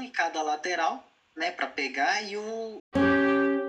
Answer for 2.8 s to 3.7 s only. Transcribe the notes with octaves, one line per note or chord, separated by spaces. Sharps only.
C#4 G4